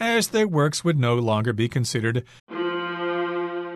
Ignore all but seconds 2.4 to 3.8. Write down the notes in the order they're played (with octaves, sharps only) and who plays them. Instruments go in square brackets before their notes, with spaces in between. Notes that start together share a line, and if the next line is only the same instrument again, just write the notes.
[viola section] F3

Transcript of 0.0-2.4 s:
As their works would no longer be considered